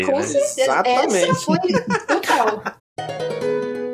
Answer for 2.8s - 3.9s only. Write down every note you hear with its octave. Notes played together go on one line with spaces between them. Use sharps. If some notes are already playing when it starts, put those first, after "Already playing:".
D#3 D#5 F#5
C#5 F5
D#3 B4 D#5
A#4 C#5
B3 G#4 B4
B3
G#4